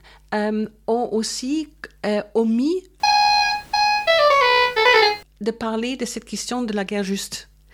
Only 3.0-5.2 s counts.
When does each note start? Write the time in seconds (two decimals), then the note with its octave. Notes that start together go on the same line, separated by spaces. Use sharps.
3.03 G#5
3.73 G#5
4.07 E5
4.19 D5
4.30 C#5
4.41 B4
4.76 A4
4.85 B4
4.94 A4
5.02 G#4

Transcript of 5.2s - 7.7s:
de parler de cette question de la guerre juste.